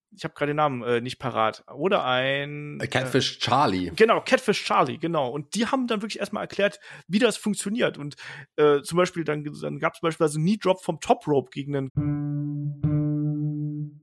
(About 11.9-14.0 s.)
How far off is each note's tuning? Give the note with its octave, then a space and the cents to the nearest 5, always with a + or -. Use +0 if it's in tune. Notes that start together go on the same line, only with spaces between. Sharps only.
D3 -10
D3 +25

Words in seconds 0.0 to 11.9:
Ich habe gerade den Namen äh, nicht parat. Oder ein äh, Catfish Charlie. Genau, Catfish Charlie, genau. Und die haben dann wirklich erstmal erklärt, wie das funktioniert. Und äh, zum Beispiel, dann, dann gab es beispielsweise Knee Drop vom Top Rope gegen den